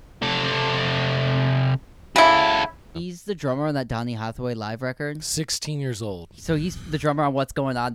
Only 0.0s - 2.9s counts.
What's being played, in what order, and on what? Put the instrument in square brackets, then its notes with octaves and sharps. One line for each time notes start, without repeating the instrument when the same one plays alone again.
[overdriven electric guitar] C3 A4
[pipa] C#3 E4 [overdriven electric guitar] F#4 A4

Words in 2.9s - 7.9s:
He's the drummer on that Donny Hathaway live record. 16 years old. So he's the drummer on What's Going On.